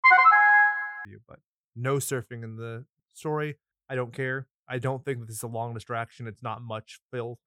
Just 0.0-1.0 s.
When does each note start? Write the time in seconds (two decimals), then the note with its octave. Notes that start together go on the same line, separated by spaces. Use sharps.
0.05 C6
0.11 F#5
0.18 C6
0.25 E6
0.32 G#5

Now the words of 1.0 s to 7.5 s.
you. But no surfing in the story. I don't care. I don't think that this is a long distraction. It's not much fill.